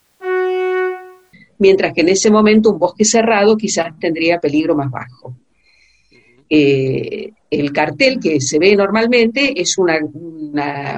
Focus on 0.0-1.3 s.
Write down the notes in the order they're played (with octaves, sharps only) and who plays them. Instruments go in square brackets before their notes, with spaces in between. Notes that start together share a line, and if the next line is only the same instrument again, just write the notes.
[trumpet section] F#4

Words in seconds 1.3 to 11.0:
Mientras que en ese momento un bosque cerrado quizás tendría peligro más bajo. Eh, el cartel que se ve normalmente es una,